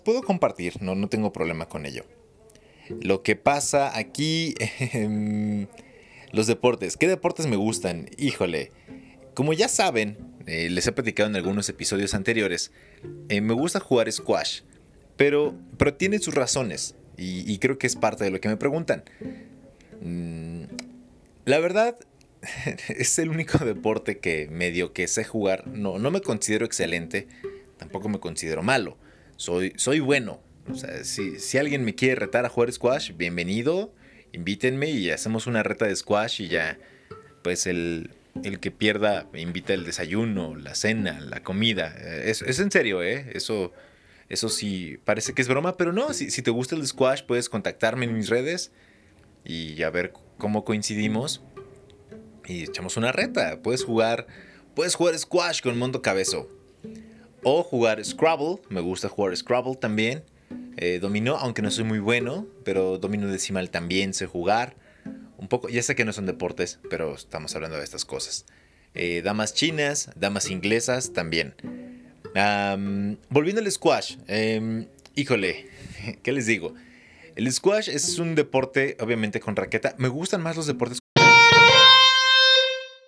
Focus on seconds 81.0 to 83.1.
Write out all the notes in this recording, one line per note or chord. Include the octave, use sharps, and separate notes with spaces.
A#4
A#4
C5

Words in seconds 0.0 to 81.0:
puedo compartir, no, no tengo problema con ello. Lo que pasa aquí, em, los deportes. ¿Qué deportes me gustan? Híjole, como ya saben, eh, les he platicado en algunos episodios anteriores, eh, me gusta jugar squash. Pero, pero tiene sus razones y, creo que es parte de lo que me preguntan. Mm, la verdad, es el único deporte que medio que sé jugar. No, no me considero excelente, tampoco me considero malo. Soy, soy bueno. O sea, si, si alguien me quiere retar a jugar squash, bienvenido. Invítenme y hacemos una reta de squash y ya, pues el, el que pierda invita el desayuno, la cena, la comida. Es, es en serio, ¿eh? Eso eso sí, parece que es broma, pero no, si, si te gusta el squash puedes contactarme en mis redes y a ver cómo coincidimos y echamos una reta. Puedes jugar, puedes jugar squash con Mondo Cabezo o jugar Scrabble. Me gusta jugar Scrabble también. Eh, dominó, aunque no soy muy bueno, pero dominó decimal también sé jugar. Un poco, ya sé que no son deportes, pero estamos hablando de estas cosas. Eh, damas chinas, damas inglesas también volviendo al squash, em, híjole, ¿qué les digo? El squash es un deporte, obviamente, con raqueta. Me gustan más los deportes